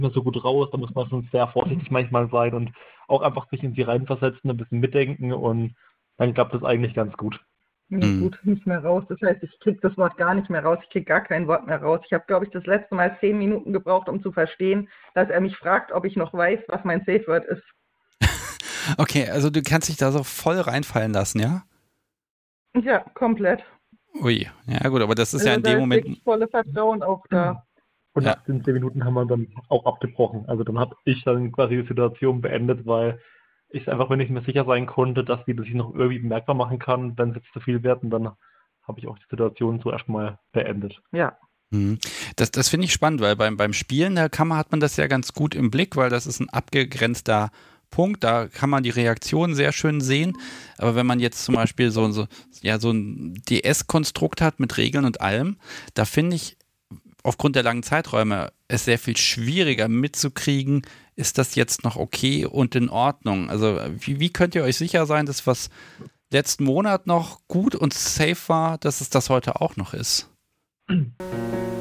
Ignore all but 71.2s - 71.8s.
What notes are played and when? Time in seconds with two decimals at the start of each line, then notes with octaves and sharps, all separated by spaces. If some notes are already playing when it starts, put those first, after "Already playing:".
Already playing: F#3
71.32 A#2
71.53 F#3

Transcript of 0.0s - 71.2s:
mehr so gut raus, da muss man schon sehr vorsichtig manchmal sein und auch einfach sich in sie reinversetzen, ein bisschen mitdenken und dann klappt das eigentlich ganz gut. Ja, mhm. gut, nicht mehr raus. Das heißt, ich kriege das Wort gar nicht mehr raus. Ich kriege gar kein Wort mehr raus. Ich habe, glaube ich, das letzte Mal zehn Minuten gebraucht, um zu verstehen, dass er mich fragt, ob ich noch weiß, was mein Safe Word ist. Okay, also du kannst dich da so voll reinfallen lassen, ja? Ja, komplett. Ui, ja gut, aber das ist also ja in dem Moment. Ist volle Vertrauen auch da. Und nach den zehn Minuten haben wir dann auch abgebrochen. Also dann habe ich dann quasi die Situation beendet, weil ich einfach, wenn ich mir sicher sein konnte, dass die das sich noch irgendwie bemerkbar machen kann, wenn es jetzt zu viel werden, dann habe ich auch die Situation so erstmal beendet. Ja. Mhm. Das, das finde ich spannend, weil beim, beim Spielen der Kammer hat man das ja ganz gut im Blick, weil das ist ein abgegrenzter Punkt, da kann man die Reaktion sehr schön sehen. Aber wenn man jetzt zum Beispiel so, so, ja, so ein DS-Konstrukt hat mit Regeln und allem, da finde ich aufgrund der langen Zeiträume es sehr viel schwieriger mitzukriegen, ist das jetzt noch okay und in Ordnung? Also wie, wie könnt ihr euch sicher sein, dass was letzten Monat noch gut und safe war, dass es das heute auch noch ist?